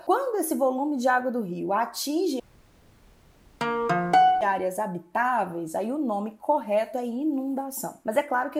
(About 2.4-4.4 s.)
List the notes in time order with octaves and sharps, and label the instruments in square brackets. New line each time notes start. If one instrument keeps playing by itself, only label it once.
[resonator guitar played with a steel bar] A#3
F3
F#5